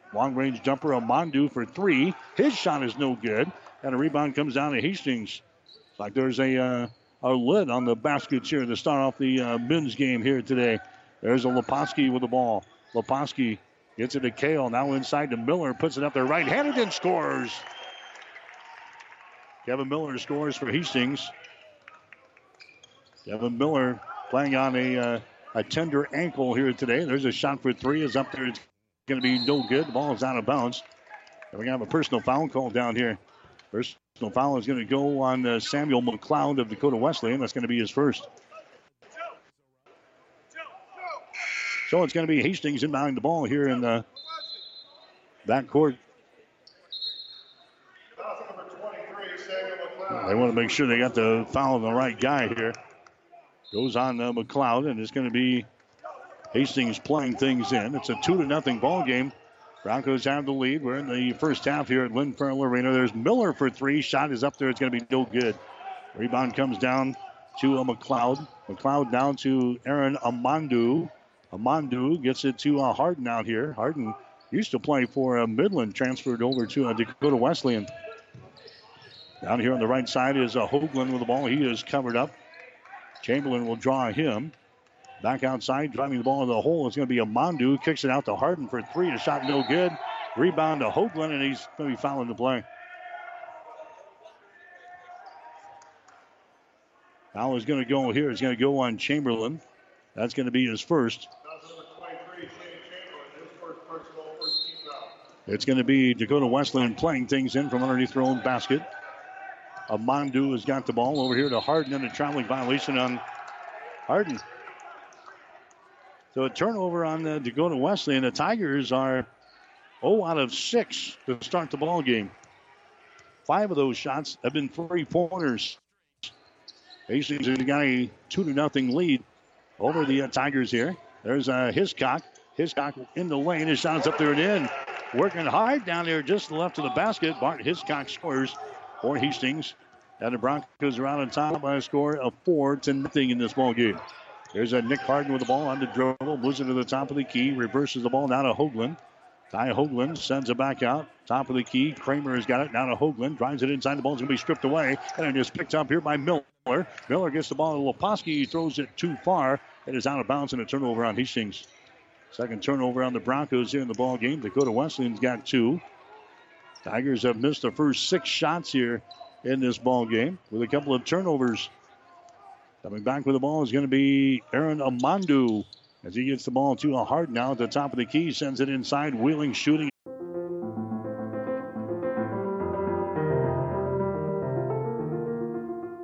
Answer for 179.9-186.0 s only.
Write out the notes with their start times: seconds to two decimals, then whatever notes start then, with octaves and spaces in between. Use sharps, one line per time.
180.06 C4
180.20 F3
180.34 F3
180.49 F3
180.62 A2
180.77 A2
180.91 A2
181.04 C4
181.19 A2
181.33 C4
181.47 C4
181.60 C4
181.76 A2
181.88 F3
182.03 C4
182.17 A2
182.32 G3
182.45 G3
182.60 F2
182.73 G3
182.87 F2
183.01 G3
183.16 D#3
183.30 C3
183.44 F2
183.57 C3
183.71 G3
183.86 G3
184.00 G3
184.14 D#3
184.28 G3
184.42 C3
184.56 F4
184.70 A4
184.84 A#3
184.99 D#3
185.12 F4
185.26 A#3
185.40 F4
185.54 F4
185.68 F4
185.83 F4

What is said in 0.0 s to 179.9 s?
Long range jumper, Amandu for three. His shot is no good. And a rebound comes down to Hastings. It's like there's a, uh, a lid on the baskets here to start off the uh, men's game here today. There's a Leposki with the ball. Leposki gets it to Kale. Now inside to Miller. Puts it up there right handed and scores. Kevin Miller scores for Hastings. Kevin Miller playing on a, uh, a tender ankle here today. There's a shot for three. Is up there. It's going to be no good. The ball is out of bounds. And we have a personal foul call down here. Personal foul is going to go on uh, Samuel McLeod of Dakota Wesleyan. That's going to be his first. So it's going to be Hastings inbounding the ball here in the back court. They want to make sure they got the foul on the right guy here. Goes on uh, McLeod, and it's going to be Hastings playing things in. It's a two to nothing ball game. Broncos have the lead. We're in the first half here at Lynn Farrell Arena. There's Miller for three. Shot is up there. It's going to be no good. Rebound comes down to McLeod. McLeod down to Aaron Amandu. Amandu gets it to uh, Harden out here. Harden used to play for uh, Midland, transferred over to uh, Dakota Wesleyan. Down here on the right side is uh, Hoagland with the ball. He is covered up. Chamberlain will draw him. Back outside, driving the ball into the hole. It's going to be a Amandu. Kicks it out to Harden for three. The shot no good. Rebound to Hoagland, and he's going to be fouling the play. Foul is going to go here. It's going to go on Chamberlain. That's going to be his first. It's going to be Dakota Wesleyan playing things in from underneath their own basket. Amandu has got the ball over here to Harden and a traveling violation on Harden. So a turnover on the Dakota Wesley, and The Tigers are 0 out of 6 to start the ball game. Five of those shots have been three pointers. Hastings has got a 2 to nothing lead over the uh, Tigers here. There's uh, Hiscock. Hiscock in the lane. His shot's up there and in. Working hard down there just left of the basket. Bart Hiscock scores for Hastings. And the Broncos are out on top by a score of 4 to nothing in this ball game. There's a Nick Harden with the ball on the dribble. Moves it to the top of the key. Reverses the ball down to Hoagland. Ty Hoagland sends it back out. Top of the key. Kramer has got it down to Hoagland. Drives it inside. The ball's going to be stripped away. And it is picked up here by Miller. Miller gets the ball to Leposki. He throws it too far. It is out of bounds and a turnover on Hastings. Second turnover on the Broncos here in the ball game. Dakota Wesleyan's got two. Tigers have missed the first six shots here in this ball game with a couple of turnovers. Coming back with the ball is going to be Aaron Amandu as he gets the ball to a Hart now at the top of the key. Sends it inside, wheeling, shooting,